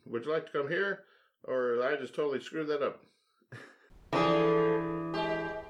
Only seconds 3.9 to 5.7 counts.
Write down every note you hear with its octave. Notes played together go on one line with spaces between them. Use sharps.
E3 F3 A3 D4 G#4
G#3 G4